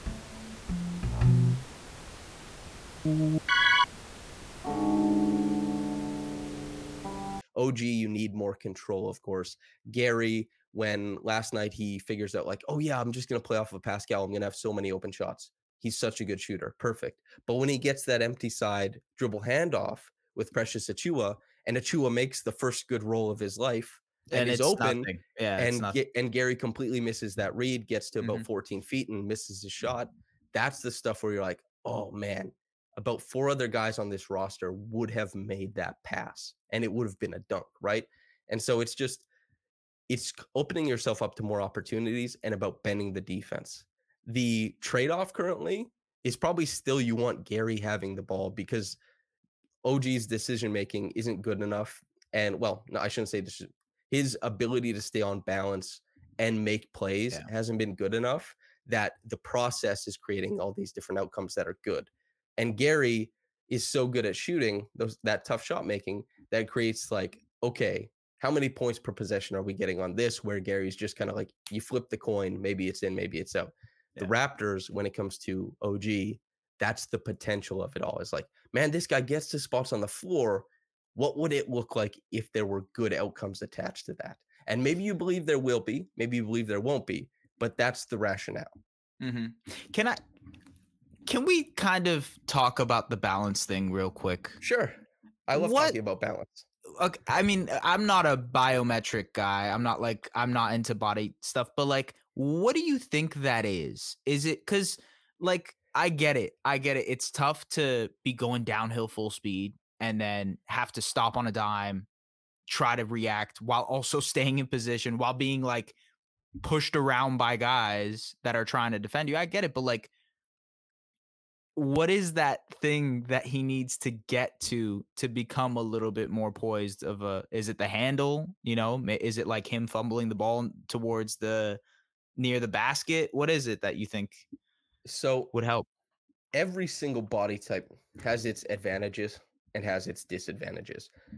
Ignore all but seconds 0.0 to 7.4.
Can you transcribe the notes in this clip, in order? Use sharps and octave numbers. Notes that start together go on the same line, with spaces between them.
A3
F3
A#1
B2 F3
D#3
B5 C#6 F#6 G#6
G#2 D3 F#4
G3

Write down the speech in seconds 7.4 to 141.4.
OG, you need more control, of course. Gary, when last night he figures out, like, oh, yeah, I'm just going to play off of Pascal. I'm going to have so many open shots. He's such a good shooter. Perfect. But when he gets that empty side dribble handoff with Precious Achiuwa, and Achiuwa makes the first good roll of his life and, is it's open, nothing. Yeah. it's and. Ga- and Gary completely misses that read, gets to about Mhm. 14 feet and misses his shot. That's the stuff where you're like, oh man, about four other guys on this roster would have made that pass, and it would have been a dunk, right? And so it's just it's opening yourself up to more opportunities and about bending the defense. The trade-off currently is probably still you want Gary having the ball because OG's decision making isn't good enough. And well, no, I shouldn't say this. His ability to stay on balance and make plays Yeah. hasn't been good enough that the process is creating all these different outcomes that are good. And Gary is so good at shooting those that tough shot making that creates like, okay, how many points per possession are we getting on this? Where Gary's just kind of like you flip the coin, maybe it's in, maybe it's out. The Raptors, when it comes to OG, that's the potential of it all. Is like, man, this guy gets to spots on the floor. What would it look like if there were good outcomes attached to that? And maybe you believe there will be, maybe you believe there won't be, but that's the rationale. hmm Can I? Can we kind of talk about the balance thing real quick? Sure. I love What- talking about balance. Okay, I mean, I'm not a biometric guy. I'm not like I'm not into body stuff, but like, what do you think that is? Is it because like I get it, I get it. It's tough to be going downhill full speed and then have to stop on a dime, try to react while also staying in position while being like pushed around by guys that are trying to defend you. I get it, but like what is that thing that he needs to get to to become a little bit more poised of a is it the handle you know is it like him fumbling the ball towards the near the basket what is it that you think So would help every single body type has its advantages and has its disadvantages.